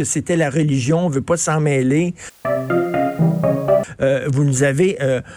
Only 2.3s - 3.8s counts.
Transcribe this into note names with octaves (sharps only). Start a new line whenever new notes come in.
C3 D5 E5
F3 D#5 F5
C#3 D#5 F5
E3 G3
C#3 C#5 D#5
G3 D5 E5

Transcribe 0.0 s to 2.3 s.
c'était la religion, on veut pas s'en mêler,